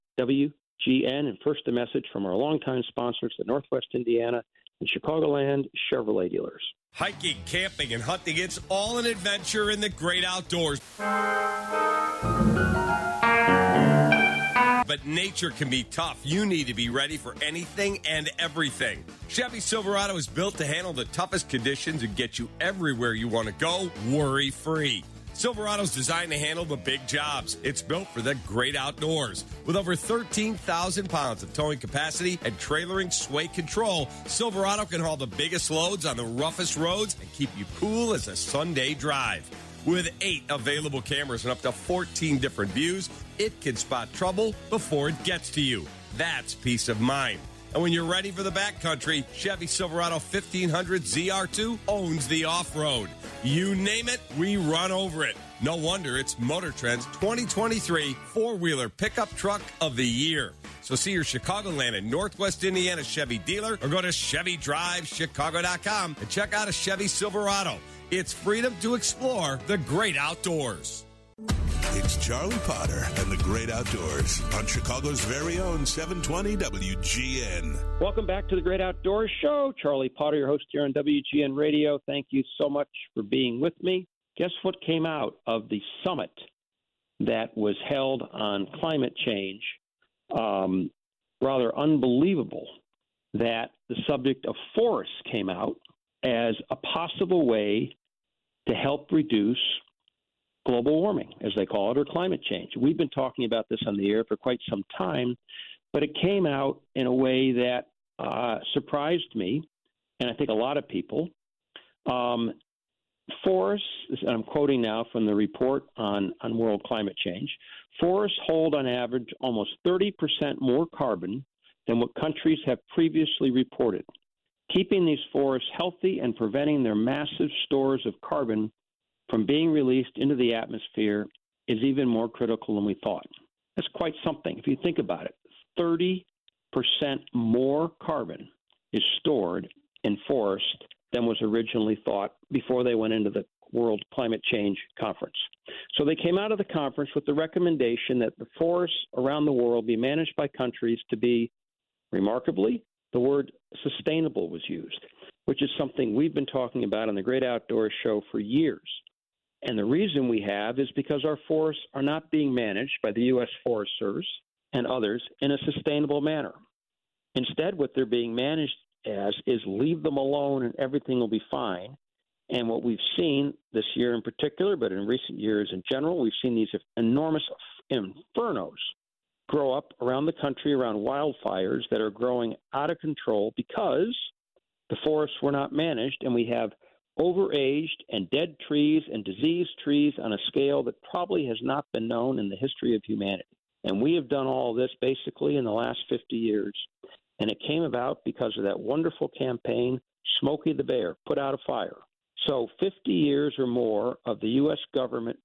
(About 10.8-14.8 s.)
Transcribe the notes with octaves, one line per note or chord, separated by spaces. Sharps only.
G#3 C4 A4
A#3 C4 D#4 A4
A#1 A2 F3 D#6
C2 D#3 F3 G#3 A3
F#2 F#4 F6 F#6
E5 A#5
F5 G#5 F6
A#3
F#2
D2
G5
B3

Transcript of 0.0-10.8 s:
WGN. And first, a message from our longtime sponsors, the Northwest Indiana and Chicagoland Chevrolet dealers. Hiking, camping, and hunting, it's all an adventure in the great outdoors,